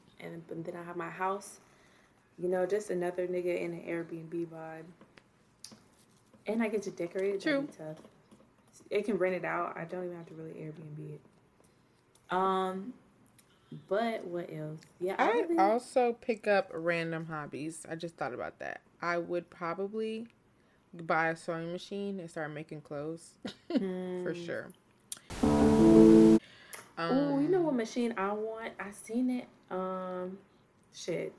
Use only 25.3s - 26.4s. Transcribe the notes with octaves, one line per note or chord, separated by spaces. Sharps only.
D2
D2
E3
A3
A3